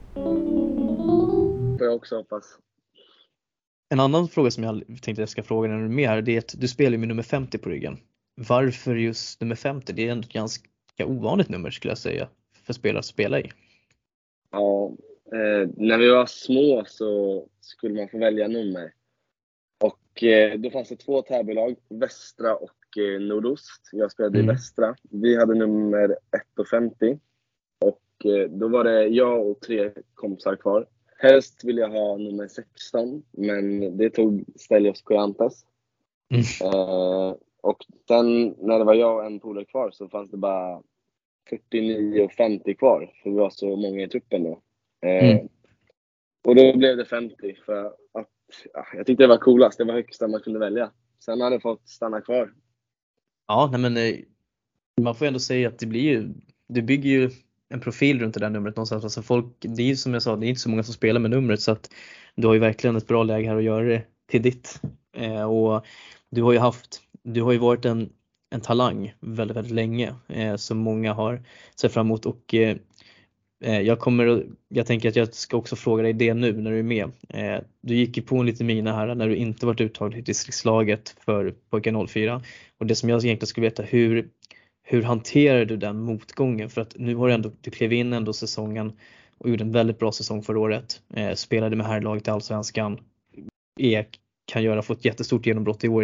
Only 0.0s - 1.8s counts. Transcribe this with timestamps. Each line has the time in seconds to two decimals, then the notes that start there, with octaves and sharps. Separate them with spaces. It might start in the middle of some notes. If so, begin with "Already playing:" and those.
0.16 G3 C#4
0.26 E4
0.31 G3 D4
0.46 A#3 D4
0.57 C#4
0.63 A#3 C4
0.77 A3 C#4
0.88 D#4
0.93 F3
0.99 E4
1.08 A#2 F4
1.20 F#4
1.25 A#2 G4
1.40 E2
1.56 B2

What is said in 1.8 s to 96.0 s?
får jag också hoppas. En annan fråga som jag tänkte jag ska fråga med här, det är att du spelar ju med nummer 50 på ryggen. Varför just nummer 50? Det är ändå ett ganska ovanligt nummer skulle jag säga för spelare att spela i. Ja, eh, när vi var små så skulle man få välja nummer. Och eh, då fanns det två Täbylag, Västra och eh, Nordost. Jag spelade Mm. i Västra. Vi hade nummer 1,50. Och eh, då var det jag och tre kompisar kvar. Helst ville jag ha nummer 16, men det tog Stelios Coyantes. Mm. Och sen när det var jag och en polare kvar så fanns det bara 49 och 50 kvar. För vi var så många i truppen då. Eh, Mm. Och då blev det 50 för att ja, jag tyckte det var coolast. Det var högsta man kunde välja. Sen hade jag fått stanna kvar. Ja, nej men eh, man får ändå säga att det blir ju, det bygger ju en profil runt det där numret någonstans. Alltså folk, det är ju som jag sa, det är inte så många som spelar med numret så att du har ju verkligen ett bra läge här att göra det till ditt. Eh, och du har ju haft, du har ju varit en, en talang väldigt, väldigt länge eh, som många har sett fram emot och eh, eh jag kommer, jag tänker att jag ska också fråga dig det nu när du är med. Eh, du gick ju på en liten mina här när du inte varit uttagen till distriktslaget för pojkar 04 och det som jag egentligen skulle veta, hur, hur hanterar du den motgången? För att nu har du ändå, du klev in ändå säsongen och gjorde en väldigt bra säsong förra året. Eh, spelade med herrlaget i Allsvenskan. Är, kan göra, få ett jättestort genombrott i år